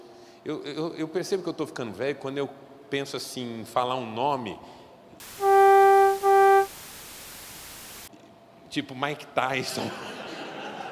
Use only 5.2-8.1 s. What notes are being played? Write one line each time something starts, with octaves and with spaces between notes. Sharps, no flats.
G4
G4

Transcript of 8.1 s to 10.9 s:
tipo Mike Tyson.